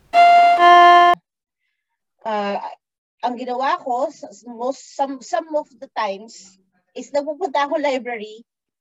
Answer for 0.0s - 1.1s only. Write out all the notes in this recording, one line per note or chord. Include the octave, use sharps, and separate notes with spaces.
F5
F4